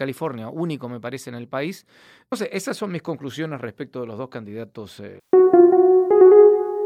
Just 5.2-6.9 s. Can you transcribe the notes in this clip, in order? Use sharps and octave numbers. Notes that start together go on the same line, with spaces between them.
F#4
F4
F#4
G#4
F#4
G#4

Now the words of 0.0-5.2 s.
California, único me parece en el país. No sé, esas son mis conclusiones respecto de los dos candidatos